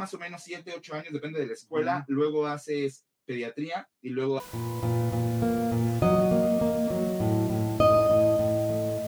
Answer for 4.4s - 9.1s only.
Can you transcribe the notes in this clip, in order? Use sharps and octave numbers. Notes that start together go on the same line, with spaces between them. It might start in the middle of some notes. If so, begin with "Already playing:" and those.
Already playing: B4
A#2
A#2
A#2
A#3
A#2
F#3 D#5
A#3
A#3
F#3
A2
A2
A2 D#5
A2
A2
A3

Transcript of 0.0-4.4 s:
Más o menos 7, 8 años, depende de la escuela, luego haces pediatría y luego